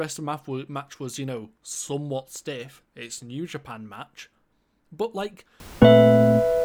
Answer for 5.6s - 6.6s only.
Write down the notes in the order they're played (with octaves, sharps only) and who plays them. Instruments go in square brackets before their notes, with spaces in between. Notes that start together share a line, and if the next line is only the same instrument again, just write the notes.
[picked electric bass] A#2 A3 C4 [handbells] B4 E5